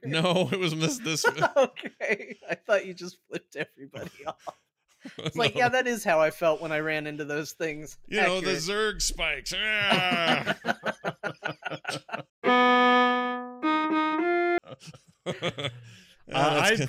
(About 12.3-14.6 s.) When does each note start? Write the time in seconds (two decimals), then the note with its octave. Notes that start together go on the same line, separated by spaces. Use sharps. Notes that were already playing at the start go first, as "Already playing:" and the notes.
12.45 B3
13.63 D#4
13.92 D#4
14.21 F4